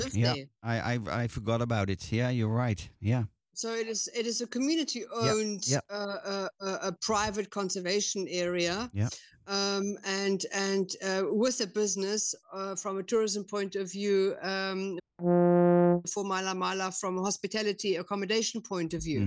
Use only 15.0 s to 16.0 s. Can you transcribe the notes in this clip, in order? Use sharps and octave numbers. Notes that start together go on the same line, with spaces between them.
F3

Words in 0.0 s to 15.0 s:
Yeah. I, I, I forgot about it. Yeah, you're right. Yeah. So it is it is a community owned yeah. Uh, uh, uh, a private conservation area, Yeah. um, and and uh, with a business uh, from a tourism point of view um,